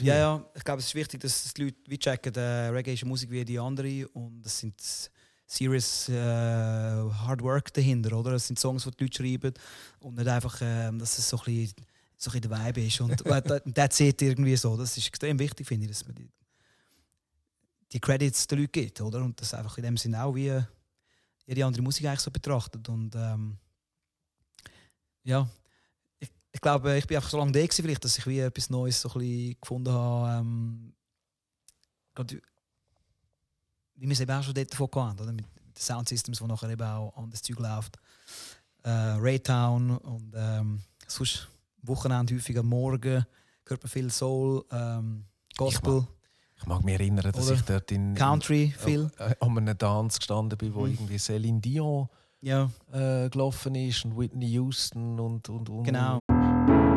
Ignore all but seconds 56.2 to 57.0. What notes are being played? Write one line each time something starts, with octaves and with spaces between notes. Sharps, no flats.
E1 B3
E2 C#3 A3 C#4 E4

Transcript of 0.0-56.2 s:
Mhm. Ja, ja, ich glaube, es ist wichtig, dass die Leute wie checken, äh, Reggae ist Musik wie die andere und es sind serious äh, Hard Work dahinter, oder? Es sind Songs, die die Leute schreiben und nicht einfach, ähm, dass es so ein bisschen, so ein der Vibe ist und und that's it irgendwie so. Das ist extrem wichtig, finde ich, dass man die, die Credits den Leuten gibt, oder? Und das einfach in dem Sinne auch wie jede andere Musik eigentlich so betrachtet und ähm, ja, ich, ich glaube, ich bin einfach so lange da gewesen, vielleicht, dass ich wie etwas Neues so ein bisschen gefunden habe. Ähm, gerade wie wir es eben auch schon dort davon hatten, oder? Mit, den Soundsystems, wo nachher eben auch anderes Zeug läuft. Äh, Raytown und ähm, sonst Wochenende häufig am Morgen hört man viel Soul, ähm, Gospel, Ich mag mich erinnern, dass Oder ich dort in, Country viel. äh, an einem Dance gestanden bin, wo Mhm. irgendwie Celine Dion Ja, äh, gelaufen ist und Whitney Houston und, und, und, Genau.